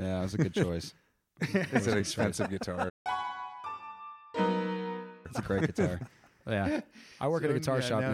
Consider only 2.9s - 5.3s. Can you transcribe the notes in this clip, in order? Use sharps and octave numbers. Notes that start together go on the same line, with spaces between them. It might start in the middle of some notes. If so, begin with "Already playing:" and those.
F#5 G#5 B5 C#6
A5 D6
F#3 B3 D#4 A#4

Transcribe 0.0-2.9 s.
Yeah, it was a good choice. It's an expensive guitar.